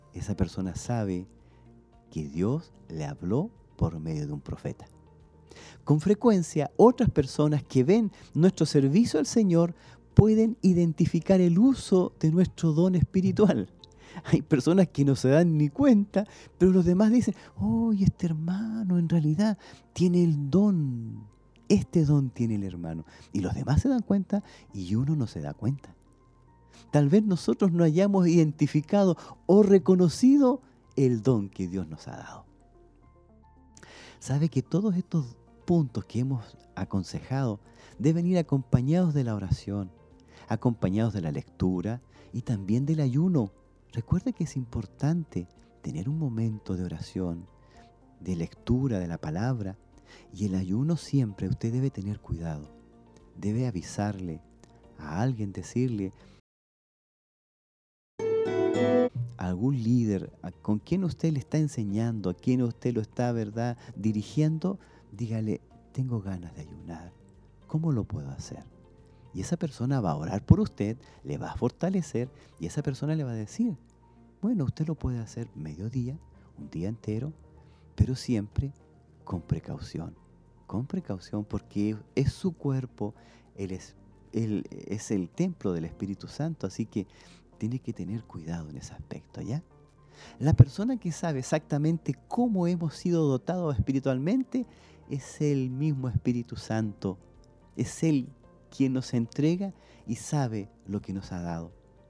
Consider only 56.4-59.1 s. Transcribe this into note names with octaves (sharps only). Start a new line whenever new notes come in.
A4
E4 F#4
A#3 B3 E5